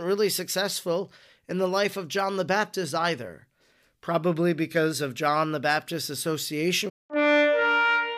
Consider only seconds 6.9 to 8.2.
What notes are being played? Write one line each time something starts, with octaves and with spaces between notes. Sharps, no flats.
D4
A#4